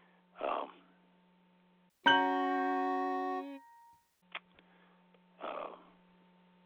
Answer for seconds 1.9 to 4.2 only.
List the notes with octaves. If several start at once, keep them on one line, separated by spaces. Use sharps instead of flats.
C#4 F#4 A#5 G6 F#7